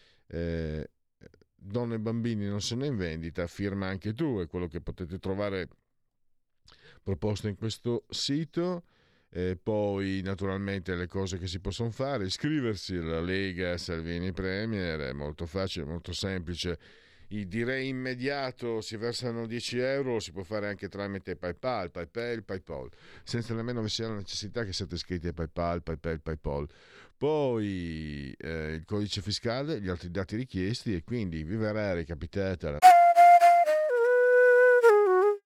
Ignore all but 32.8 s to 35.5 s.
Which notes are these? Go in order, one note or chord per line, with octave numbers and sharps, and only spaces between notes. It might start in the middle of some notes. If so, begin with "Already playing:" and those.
F#5
F5
F5
F5
D#5
B4
A#4
B4
A#4
G#4
F#4
G#4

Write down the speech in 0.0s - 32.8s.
eh, donne e bambini non sono in vendita, firma anche tu, è quello che potete trovare proposto in questo sito. Eh, poi naturalmente le cose che si possono fare, iscriversi alla Lega Salvini Premier, è molto facile, molto semplice direi immediato si versano 10 euro, si può fare anche tramite PayPal, PayPal, PayPal, senza nemmeno vi sia la necessità che siate iscritti a PayPal, PayPal, PayPal. Poi eh, il codice fiscale, gli altri dati richiesti e quindi vi verrà recapitata la